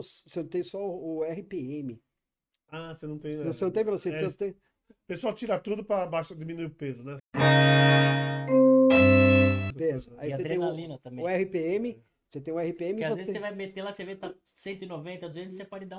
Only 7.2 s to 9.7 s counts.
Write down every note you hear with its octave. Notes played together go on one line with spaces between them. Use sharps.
C#3 A#3 D#4
C4 C5
G2 E5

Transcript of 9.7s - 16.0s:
Peso. Aí e você tem o, também. o RPM. Você tem o RPM. Porque às vezes você vai meter lá, você vê tá 190, 200, você pode dar